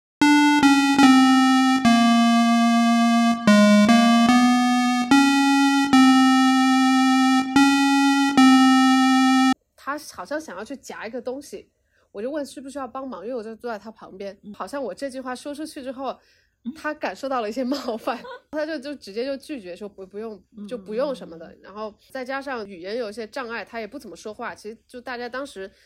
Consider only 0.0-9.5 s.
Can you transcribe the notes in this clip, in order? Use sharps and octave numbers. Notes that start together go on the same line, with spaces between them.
D4
C#4
C#4
C4
A#3
G#3
A#3
B3
C#4
C4
C#4
C4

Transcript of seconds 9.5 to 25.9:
他好像想要去夹一个东西，我就问需不需要帮忙，因为我就坐在他旁边，好像我这句话说出去之后，他感受到了一些 冒犯，他就就直接就拒绝说不不用就不用什么的，然后再加上语言有一些障碍，他也不怎么说话，其实就大家当时